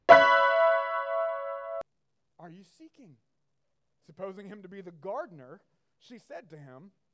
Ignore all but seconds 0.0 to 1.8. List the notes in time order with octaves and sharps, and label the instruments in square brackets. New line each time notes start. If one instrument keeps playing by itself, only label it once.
[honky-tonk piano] C#5 E5 B5 F#6 B6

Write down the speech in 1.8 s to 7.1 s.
are you seeking? Supposing him to be the gardener, she said to him,